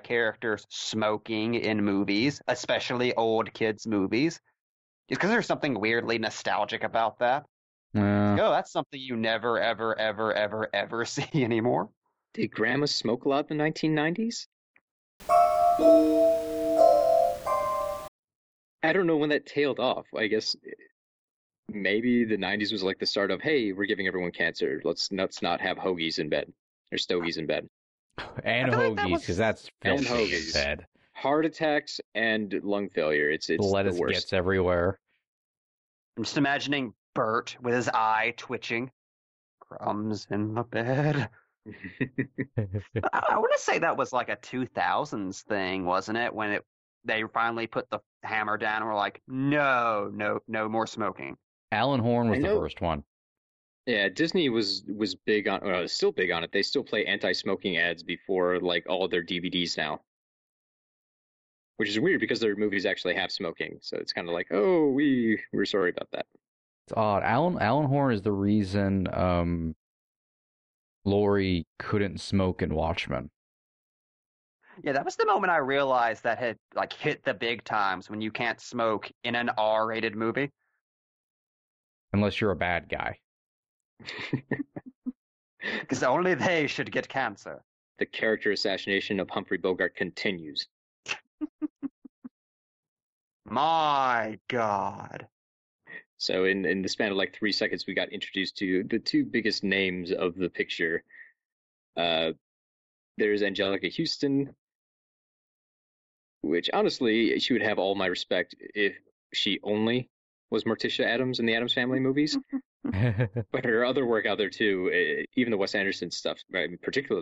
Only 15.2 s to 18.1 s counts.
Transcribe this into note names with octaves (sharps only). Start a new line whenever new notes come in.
D#5 F5 C#6 D6 E6
D#4 A#4 E5
C5 D5 E5 F5
D5 D#5 G5 C6 D6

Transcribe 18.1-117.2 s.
I don't know when that tailed off. I guess maybe the 90s was like the start of, hey, we're giving everyone cancer. Let's let's not have hoagies in bed or stogies in bed. And hoagies, because that's filthy and hoagies. bed. Heart attacks and lung failure. It's it's lettuce the worst. gets everywhere. I'm just imagining Bert with his eye twitching crumbs in the bed. I, I want to say that was like a 2000s thing, wasn't it? When it they finally put the hammer down and were like, no, no, no more smoking. Alan Horn was the first one. Yeah, Disney was was big on, well, still big on it. They still play anti-smoking ads before like all their DVDs now, which is weird because their movies actually have smoking. So it's kind of like, oh, we we're sorry about that. It's odd. Alan Alan Horn is the reason um, Laurie couldn't smoke in Watchmen. Yeah, that was the moment I realized that had like hit the big times when you can't smoke in an R-rated movie. Unless you're a bad guy. Because only they should get cancer. The character assassination of Humphrey Bogart continues. My God. So in, in the span of like three seconds, we got introduced to the two biggest names of the picture. Uh, there's Angelica Huston, which honestly, she would have all my respect if she only was Morticia Addams in the Addams Family movies. but her other work out there too, even the Wes Anderson stuff, particularly